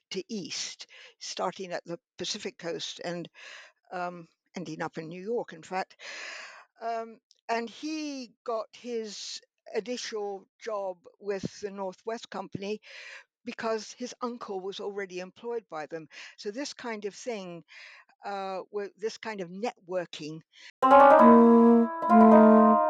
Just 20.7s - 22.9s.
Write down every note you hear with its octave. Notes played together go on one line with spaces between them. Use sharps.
C4
C#4
D4
D#4
A#3 E4
E4
A3 F4
E4
D#4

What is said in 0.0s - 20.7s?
to east, starting at the Pacific coast and um, ending up in New York, in fact. Um, and he got his initial job with the Northwest Company because his uncle was already employed by them. So this kind of thing, uh, this kind of networking,